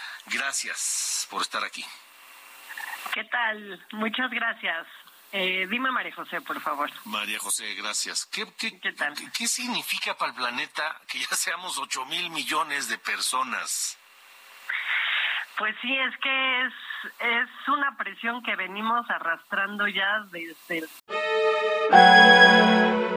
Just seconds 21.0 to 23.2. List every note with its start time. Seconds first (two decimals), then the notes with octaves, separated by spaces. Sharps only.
21.11 A4 D#5
21.93 F#3 A3 B4 F#5 G5 G#6